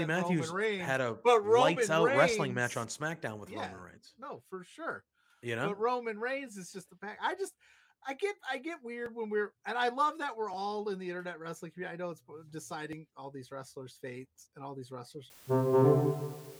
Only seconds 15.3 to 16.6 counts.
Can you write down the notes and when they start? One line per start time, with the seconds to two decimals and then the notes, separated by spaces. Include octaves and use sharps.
15.50 C3
15.73 C3
15.84 D3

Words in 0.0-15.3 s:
than Matthews Roman Reigns. had a but Roman lights out wrestling match on SmackDown with Yeah. Roman Reigns. no, for sure. You know, But Roman Reigns is just the back. I just, I get, I get weird when we're, and I love that we're all in the internet wrestling community. I know it's deciding all these wrestlers' fates, and all these wrestlers